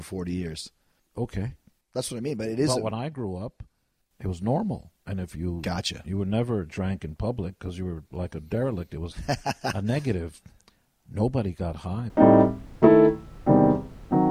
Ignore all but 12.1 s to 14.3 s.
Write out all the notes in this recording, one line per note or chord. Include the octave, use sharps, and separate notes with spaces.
A2 G3 C4 D#4
D#3 A3 E4 A4
E2 C3 D#3 G3 C4
D#3 F#3 C4